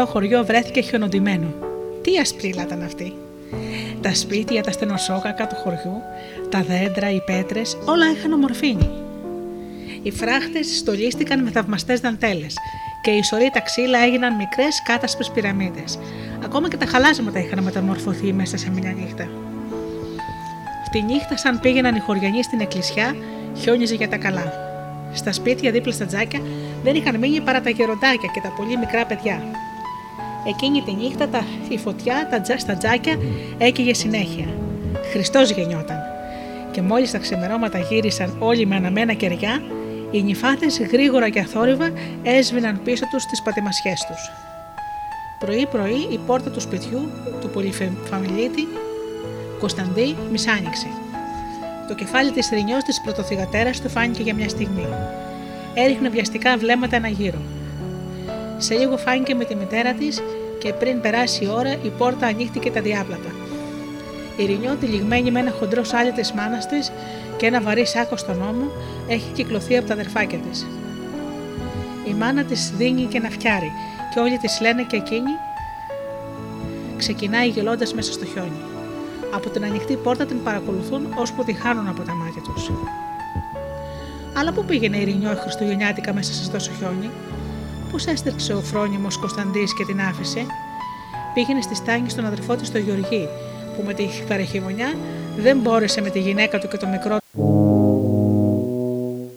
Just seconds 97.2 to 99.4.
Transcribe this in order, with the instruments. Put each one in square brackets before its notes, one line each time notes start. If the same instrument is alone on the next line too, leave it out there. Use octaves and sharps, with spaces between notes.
[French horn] G#2 [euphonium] D3
[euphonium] C3
[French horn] G#2 [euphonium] B2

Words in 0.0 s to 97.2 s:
χωριό βρέθηκε χιονοντημένο. Τι ασπρίλα ήταν αυτή. Τα σπίτια, τα στενοσόκακα του χωριού, τα δέντρα, οι πέτρες, όλα είχαν ομορφήνει. Οι φράχτες στολίστηκαν με θαυμαστές δαντέλες και οι ισοροί τα ξύλα έγιναν μικρές κάτασπρες πυραμίδες. Ακόμα και τα χαλάσματα είχαν μεταμορφωθεί μέσα σε μια νύχτα. Τη νύχτα, σαν πήγαιναν οι χωριανοί στην εκκλησιά, χιόνιζε για τα καλά. Στα σπίτια δίπλα στα τζάκια δεν είχαν μείνει παρά τα γεροντάκια και τα πολύ μικρά παιδιά. Εκείνη τη νύχτα τα, η φωτιά τα τζα, στα τζάκια έκυγε συνέχεια. Χριστός γεννιόταν. Και μόλις τα ξεμερώματα γύρισαν όλοι με αναμένα κεριά, οι νυφάτες γρήγορα και αθόρυβα έσβηναν πίσω τους τις πατημασιές τους. Πρωί-πρωί η πόρτα του σπιτιού του πολυφαμιλίτη Κωνσταντή μισάνοιξε. Το κεφάλι της ρινιό της πρωτοθυγατέρας του φάνηκε για μια στιγμή. Έριχνε βιαστικά βλέμματα ένα γύρο. Σε λίγο φάνηκε με τη μητέρα της και πριν περάσει η ώρα η πόρτα ανοίχτηκε τα διάπλατα. Η Ρινιό, τυλιγμένη με ένα χοντρό σάλι της μάνας της και ένα βαρύ σάκο στον ώμο, έχει κυκλωθεί από τα αδερφάκια της. Η μάνα της δίνει και ένα φτιάρι και όλοι της λένε και εκείνη ξεκινάει γελώντας μέσα στο χιόνι. Από την ανοιχτή πόρτα την παρακολουθούν ώσπου τη χάνουν από τα μάτια τους. Αλλά πού πήγαινε η Ρινιό Χριστουγεννιάτικα μέσα σε τόσο χιόνι, Πώς έστρεψε ο φρόνιμος Κωνσταντής και την άφησε, πήγαινε στη στάνη στον αδερφό της το Γεωργή, που με τη παρεχημονιά δεν μπόρεσε με τη γυναίκα του και το μικρό